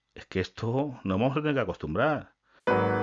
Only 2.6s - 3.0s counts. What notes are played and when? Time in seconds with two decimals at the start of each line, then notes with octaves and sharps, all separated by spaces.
2.67 G#1 G#2 F#3 A#3 B4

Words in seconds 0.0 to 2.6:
es que esto nos vamos a tener que acostumbrar.